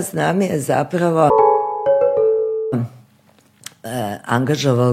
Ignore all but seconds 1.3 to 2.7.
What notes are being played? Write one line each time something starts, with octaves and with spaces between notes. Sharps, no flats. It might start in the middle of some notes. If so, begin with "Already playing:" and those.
Already playing: A4 B4 C#5 A5 B5 C#6
G#4 G#5
C#5
B4
A4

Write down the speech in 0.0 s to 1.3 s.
znam je zapravo